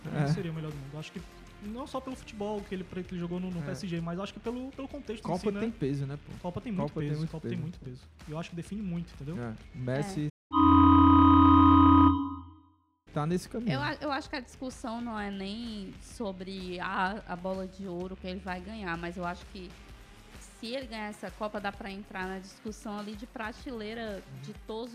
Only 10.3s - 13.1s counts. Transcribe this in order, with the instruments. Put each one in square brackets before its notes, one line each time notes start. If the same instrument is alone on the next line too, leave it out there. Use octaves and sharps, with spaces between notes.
[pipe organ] F2 C#4 D#4 B5 C6 D#6